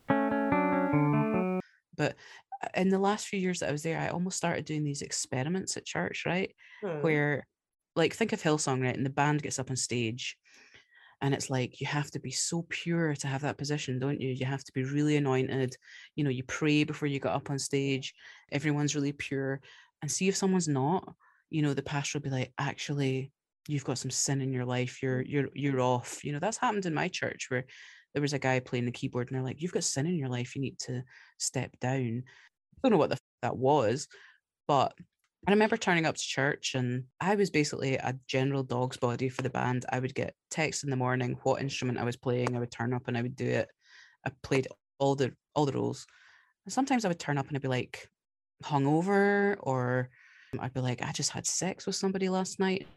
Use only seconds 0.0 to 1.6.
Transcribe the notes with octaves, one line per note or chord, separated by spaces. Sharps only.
A3 C#4
C#4
F#3 D4
C#4
D3
A3
F#3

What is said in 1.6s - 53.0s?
But uh, in the last few years that I was there, I almost started doing these experiments at church, right? Hmm. Where like think of Hillsong, right? And the band gets up on stage and it's like you have to be so pure to have that position don't you? You have to be really anointed you know you pray before you get up on stage everyone's really pure and see if someone's not you know the pastor will be like actually you've got some sin in your life you're mm. you're you're off. You know that's happened in my church where there was a guy playing the keyboard and they're like you've got sin in your life you need to step down. I don't know what the f- that was but I remember turning up to church and I was basically a general dog's body for the band. I would get texts in the morning what instrument I was playing. I would turn up and I would do it. I played all the all the roles. And sometimes I would turn up and I'd be like hungover or I'd be like, I just had sex with somebody last night.